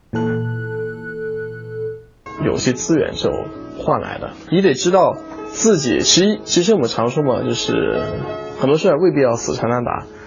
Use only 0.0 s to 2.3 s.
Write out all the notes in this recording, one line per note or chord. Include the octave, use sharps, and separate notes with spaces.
A#2 E3 A4 F#6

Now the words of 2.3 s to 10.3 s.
有些资源是换来的。你得知道自己，其实其实我们常说嘛，就是很多事儿未必要死缠烂打。